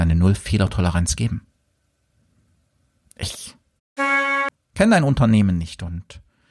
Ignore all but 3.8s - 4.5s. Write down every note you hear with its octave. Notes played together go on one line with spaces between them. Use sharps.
C#4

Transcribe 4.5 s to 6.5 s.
kenne dein Unternehmen nicht und